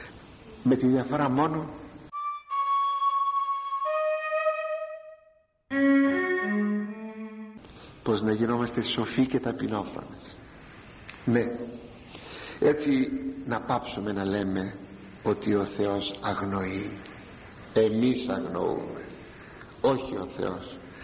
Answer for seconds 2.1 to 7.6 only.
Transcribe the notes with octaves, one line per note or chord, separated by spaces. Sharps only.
D6
C#6
C#6
D#5
C#4
F#4
G#3
A3